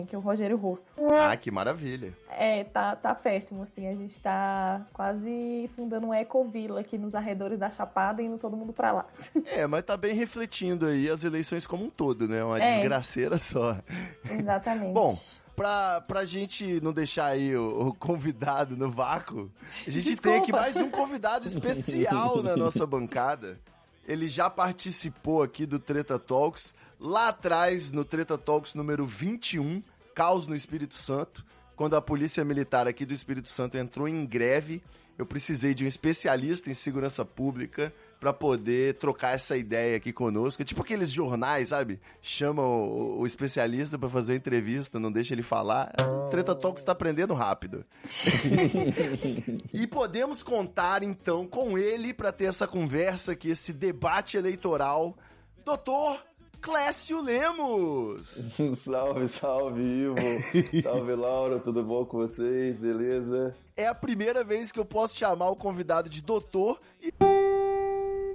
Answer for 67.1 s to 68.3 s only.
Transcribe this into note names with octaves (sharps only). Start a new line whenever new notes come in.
G4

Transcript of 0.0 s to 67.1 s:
que é o Rogério Rosso. Ah, que maravilha. É, tá, tá péssimo, assim. A gente tá quase fundando um ecovila aqui nos arredores da Chapada e indo todo mundo pra lá. É, mas tá bem refletindo aí as eleições como um todo, né? Uma É. desgraceira só. Exatamente. Bom, pra, pra gente não deixar aí o, o convidado no vácuo, a gente tem aqui Desculpa. mais um convidado especial na nossa bancada. Ele já participou aqui do Treta Talks, lá atrás no Treta Talks número 21, Caos no Espírito Santo, quando a Polícia Militar aqui do Espírito Santo entrou em greve, eu precisei de um especialista em segurança pública pra poder trocar essa ideia aqui conosco. É Tipo aqueles jornais, sabe? Chamam o, o especialista pra fazer a entrevista, não deixa ele falar. Treta Talks tá aprendendo rápido. E podemos contar então com ele para ter essa conversa aqui, esse debate eleitoral. Doutor Clécio Lemos! salve, salve, Ivo. salve, Laura. Tudo bom com vocês? Beleza? É a primeira vez que eu posso chamar o convidado de doutor, e